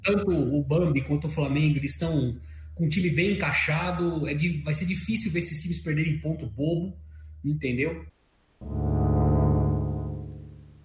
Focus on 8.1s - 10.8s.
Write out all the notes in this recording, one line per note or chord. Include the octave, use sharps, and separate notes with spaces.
D2 G#2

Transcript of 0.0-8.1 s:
tanto o Bambi quanto o Flamengo, eles estão com um time bem encaixado, é de, vai ser difícil ver esses times perderem ponto bobo entendeu?